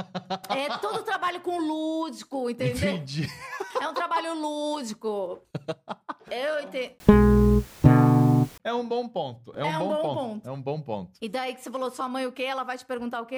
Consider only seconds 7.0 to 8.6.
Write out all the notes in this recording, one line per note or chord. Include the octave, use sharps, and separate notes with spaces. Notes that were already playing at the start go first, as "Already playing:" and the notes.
B1 G#3
B2 D3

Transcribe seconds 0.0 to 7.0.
É todo trabalho com lúdico, entendeu? entendi. É um trabalho lúdico. Eu entendo.